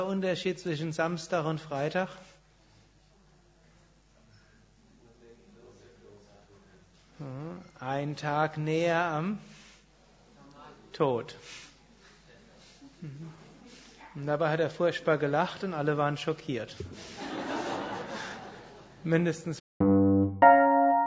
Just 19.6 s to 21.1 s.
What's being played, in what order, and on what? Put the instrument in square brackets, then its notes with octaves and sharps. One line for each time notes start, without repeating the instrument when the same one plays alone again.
[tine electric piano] G2
[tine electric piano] C#4 [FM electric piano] F5 A#5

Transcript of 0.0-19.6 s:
Unterschied zwischen Samstag und Freitag? Hm, Ein Tag näher am Tod. Mhm. Und dabei hat er furchtbar gelacht und alle waren schockiert. Mindestens